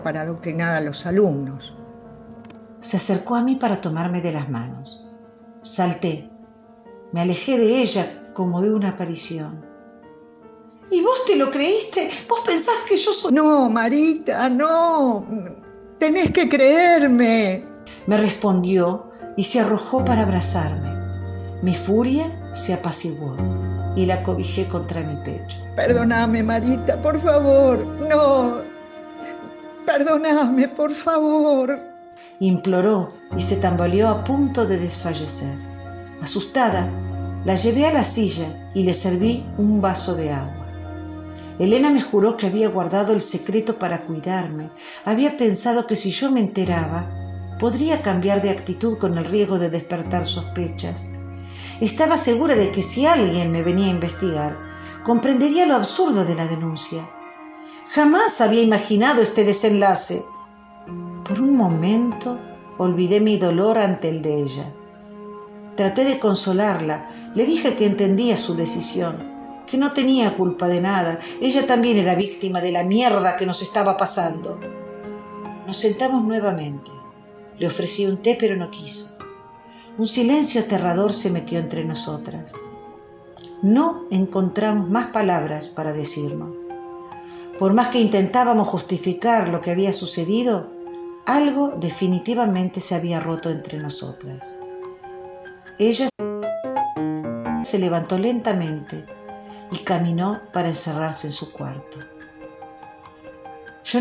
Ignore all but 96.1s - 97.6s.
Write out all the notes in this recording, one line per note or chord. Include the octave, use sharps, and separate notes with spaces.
G#3
E5
C4
G#5
D#3
A#2
D#2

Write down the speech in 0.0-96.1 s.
para adoctrinar a los alumnos. Se acercó a mí para tomarme de las manos. Salté. Me alejé de ella como de una aparición. ¿Y vos te lo creíste? ¿Vos pensás que yo soy... No, Marita, no. Tenés que creerme. Me respondió y se arrojó para abrazarme. Mi furia se apaciguó y la cobijé contra mi pecho. Perdóname, Marita, por favor. No. Perdóname, por favor. Imploró y se tambaleó a punto de desfallecer. Asustada, la llevé a la silla y le serví un vaso de agua. Elena me juró que había guardado el secreto para cuidarme. Había pensado que si yo me enteraba, podría cambiar de actitud con el riesgo de despertar sospechas. Estaba segura de que si alguien me venía a investigar, comprendería lo absurdo de la denuncia. Jamás había imaginado este desenlace. Por un momento olvidé mi dolor ante el de ella. Traté de consolarla, le dije que entendía su decisión que no tenía culpa de nada. Ella también era víctima de la mierda que nos estaba pasando. Nos sentamos nuevamente. Le ofrecí un té, pero no quiso. Un silencio aterrador se metió entre nosotras. No encontramos más palabras para decirnos. Por más que intentábamos justificar lo que había sucedido, algo definitivamente se había roto entre nosotras. Ella